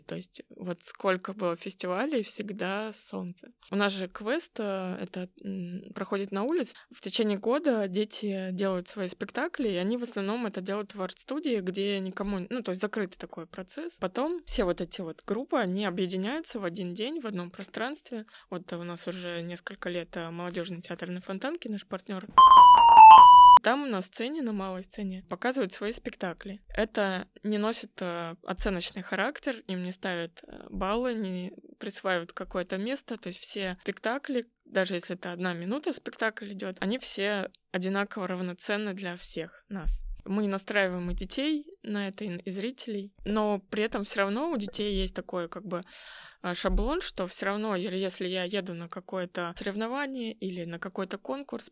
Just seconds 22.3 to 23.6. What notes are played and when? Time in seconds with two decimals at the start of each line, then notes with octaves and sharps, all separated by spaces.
22.38 C6
22.51 C6
22.57 B5
22.78 A#5
22.92 A#5
22.97 A5
23.11 C6
23.18 B5